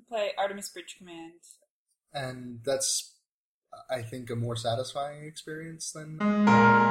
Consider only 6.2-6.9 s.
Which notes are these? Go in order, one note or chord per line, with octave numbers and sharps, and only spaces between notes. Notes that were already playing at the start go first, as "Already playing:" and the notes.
Already playing: G#3
A#2 A#4